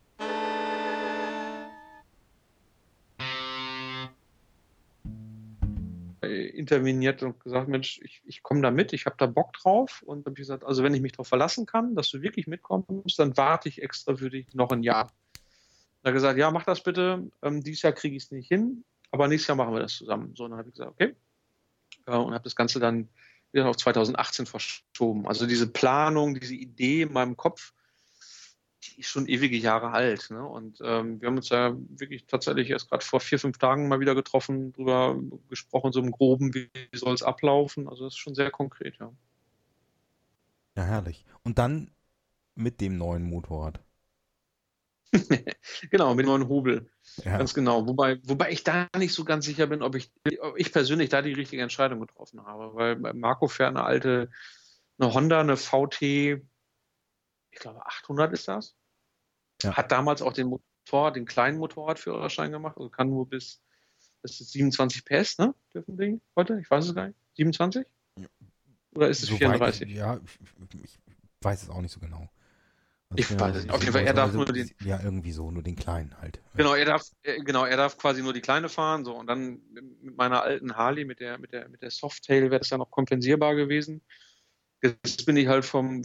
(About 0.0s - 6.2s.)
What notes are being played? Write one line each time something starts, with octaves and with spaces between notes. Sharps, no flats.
A3 D4 D#4 G#4 B4 A5
C3
A2
G#2
F2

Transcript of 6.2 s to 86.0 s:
äh, interveniert und gesagt, Mensch, ich, ich komme da mit, ich habe da Bock drauf. Und dann habe ich gesagt, also wenn ich mich darauf verlassen kann, dass du wirklich mitkommst, dann warte ich extra für dich noch ein Jahr. Da gesagt, ja, mach das bitte. Ähm, dieses Jahr kriege ich es nicht hin, aber nächstes Jahr machen wir das zusammen. So, dann habe ich gesagt, okay. Äh, und habe das Ganze dann wieder auf 2018 verschoben. Also diese Planung, diese Idee in meinem Kopf, die ist schon ewige Jahre alt. Ne? Und ähm, wir haben uns ja wirklich tatsächlich erst gerade vor vier, fünf Tagen mal wieder getroffen, drüber gesprochen, so im Groben, wie soll es ablaufen. Also das ist schon sehr konkret, ja. Ja, herrlich. Und dann mit dem neuen Motorrad. genau, mit dem neuen Hubel. Ja. Ganz genau. Wobei, wobei ich da nicht so ganz sicher bin, ob ich, ob ich persönlich da die richtige Entscheidung getroffen habe. Weil Marco fährt eine alte, eine Honda, eine VT, ich glaube 800 ist das. Ja. Hat damals auch den Motor, den kleinen Motorradführerschein gemacht, also kann nur bis, das ist 27 PS, ne? Dürfen die heute? Ich weiß es gar nicht. 27? Ja. Oder ist es Soweit 34? Ich, ja, ich, ich weiß es auch nicht so genau. Also Ich weiß es nicht. Auf jeden Fall, er darf nur den- Ja, irgendwie so, nur den kleinen halt. Genau, er darf, genau, er darf quasi nur die kleine fahren, so und dann mit meiner alten Harley, mit der, mit der, mit der Softail wäre das ja noch kompensierbar gewesen. Jetzt bin ich halt vom,